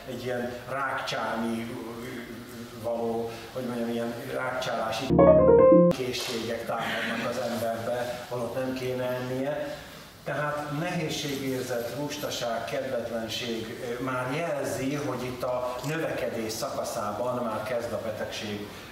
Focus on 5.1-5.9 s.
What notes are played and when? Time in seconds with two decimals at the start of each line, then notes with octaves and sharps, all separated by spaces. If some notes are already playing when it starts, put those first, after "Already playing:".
Already playing: D#2 C#3 F3
5.19 C#5
5.27 D#5
5.38 C5
5.48 A#4
5.58 C5
5.71 F3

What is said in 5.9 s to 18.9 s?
készségek támadnak az emberbe, holott nem kéne ennie. Tehát nehézségérzet, lustaság, kedvetlenség már jelzi, hogy itt a növekedés szakaszában már kezd a betegség